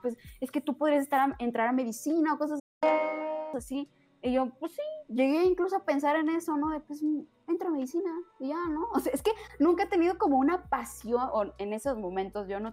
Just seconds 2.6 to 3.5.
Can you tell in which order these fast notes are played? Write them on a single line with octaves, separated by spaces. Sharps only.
D#4 C4 G3